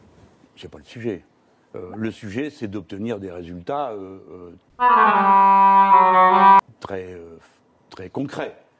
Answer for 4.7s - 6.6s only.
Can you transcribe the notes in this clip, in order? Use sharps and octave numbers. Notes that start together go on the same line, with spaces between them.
B3
A#3
A3
G#3
G3
F#3
F#3
G3